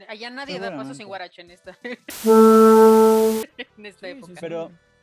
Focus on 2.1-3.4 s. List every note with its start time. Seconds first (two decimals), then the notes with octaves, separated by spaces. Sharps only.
2.24 A3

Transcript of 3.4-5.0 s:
en esta época. pero,